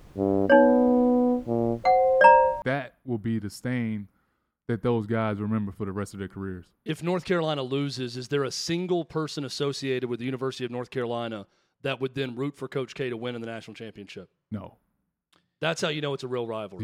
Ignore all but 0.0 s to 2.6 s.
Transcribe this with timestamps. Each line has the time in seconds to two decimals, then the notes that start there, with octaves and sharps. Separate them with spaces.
0.17 G2
0.50 B3 D#4 C#5
1.48 A#2
1.85 C5 F#5
2.21 D5 A#5